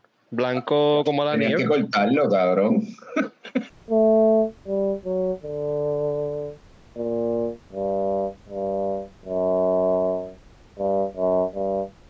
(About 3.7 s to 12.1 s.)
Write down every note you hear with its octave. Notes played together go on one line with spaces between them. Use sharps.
A3
G3
F#3
D3
A#2
G2
G2
F#2
G2
F#2
G2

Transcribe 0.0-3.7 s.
Blanco como la nieve. Tienes que cortarlo, cabrón.